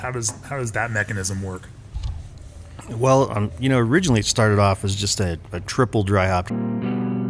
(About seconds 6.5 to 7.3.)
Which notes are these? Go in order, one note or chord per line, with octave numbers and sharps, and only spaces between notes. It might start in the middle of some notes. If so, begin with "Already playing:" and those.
Already playing: A#2 G3 A#3 C4
B2 G3 B3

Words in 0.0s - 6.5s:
How does how does that mechanism work? Well, um, you know, originally it started off as just a, a triple dry hopped